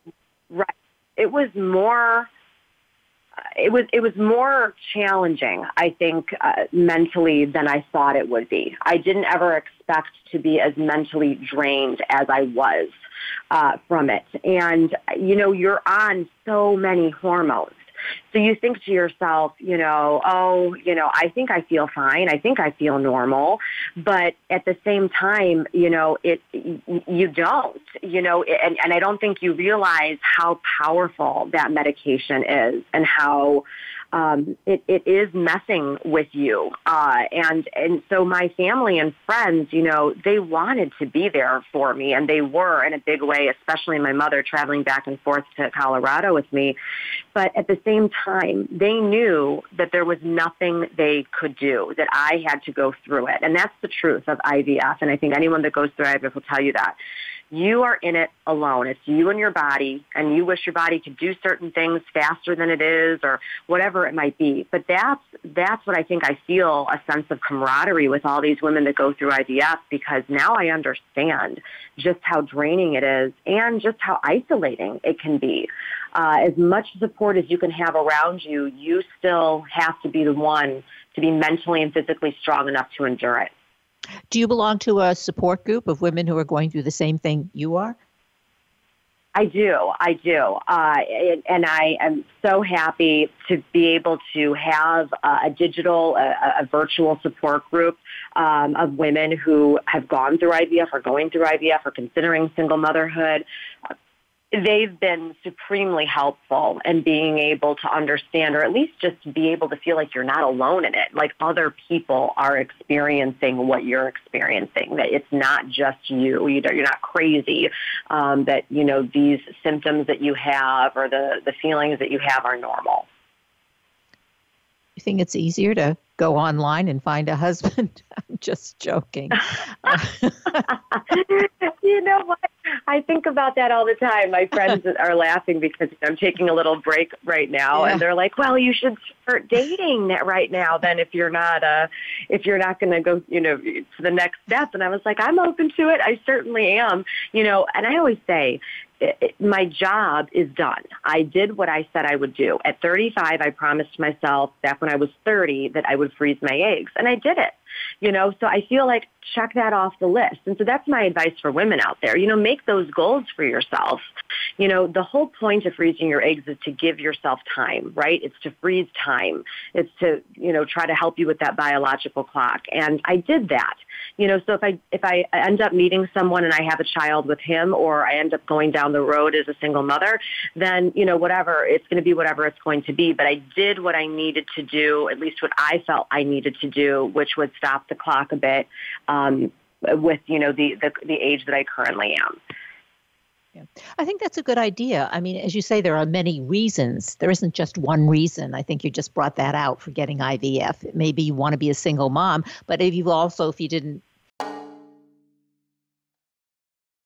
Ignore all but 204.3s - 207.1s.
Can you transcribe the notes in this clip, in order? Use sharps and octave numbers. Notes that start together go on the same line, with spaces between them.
D3 G#3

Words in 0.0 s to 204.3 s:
Right. It was more it was it was more challenging, I think, uh, mentally than I thought it would be. I didn't ever expect to be as mentally drained as I was uh, from it, and you know, you're on so many hormones. So you think to yourself, you know, oh, you know, I think I feel fine. I think I feel normal. But at the same time, you know, it, you don't, you know, and, and I don't think you realize how powerful that medication is and how, um, it, it is messing with you. Uh, and, and so my family and friends, you know, they wanted to be there for me and they were in a big way, especially my mother traveling back and forth to Colorado with me. But at the same time, they knew that there was nothing they could do, that I had to go through it. And that's the truth of IVF. And I think anyone that goes through IVF will tell you that you are in it alone. It's you and your body, and you wish your body could do certain things faster than it is, or whatever it might be. But that's that's what I think I feel a sense of camaraderie with all these women that go through IVF because now I understand just how draining it is and just how isolating it can be. Uh, as much support as you can have around you, you still have to be the one to be mentally and physically strong enough to endure it. Do you belong to a support group of women who are going through the same thing you are? I do. I do. Uh, and, I am so happy to be able to have uh, a digital, a, a, virtual support group um, of women who have gone through IVF or going through IVF or considering single motherhood, they've been supremely helpful in being able to understand or at least just be able to feel like you're not alone in it. Like other people are experiencing what you're experiencing that it's not just you. You know you're not crazy um, that you know these symptoms that you have or the the feelings that you have are normal. You think it's easier to go online and find a husband? I'm just joking. you know what? I think about that all the time. My friends are laughing because I'm taking a little break right now, yeah. and they're like, "Well, you should start dating right now. Then, if you're not, uh, if you're not going to go, you know, to the next step." And I was like, "I'm open to it. I certainly am." You know, and I always say, it, my job is done. I did what I said I would do. At 35, I promised myself back when I was 30 that I would freeze my eggs, and I did it. You know, so I feel like check that off the list. And so that's my advice for women out there. You know, make those goals for yourself. You know, the whole point of freezing your eggs is to give yourself time, right? It's to freeze time. It's to, you know, try to help you with that biological clock. And I did that. You know, so if I if I end up meeting someone and I have a child with him or I end up going down the road as a single mother, then, you know, whatever, it's going to be whatever it's going to be. But I did what I needed to do, at least what I felt I needed to do, which would stop the clock a bit um, with, you know, the, the, the age that I currently am. I think that's a good idea. I mean, as you say, there are many reasons. There isn't just one reason. I think you just brought that out for getting IVF. Maybe you want to be a single mom, but if you also, if you didn't,